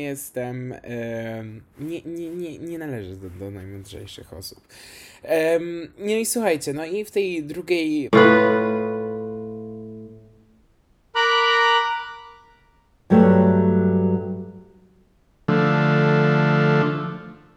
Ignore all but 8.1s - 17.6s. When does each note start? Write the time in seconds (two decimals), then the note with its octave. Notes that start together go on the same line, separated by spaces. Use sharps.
8.13 A2 F4 B4
11.15 A#4 A#5 B5 D6 F#6
13.10 G2 F#3 G3 A3
15.48 D3 F3 A3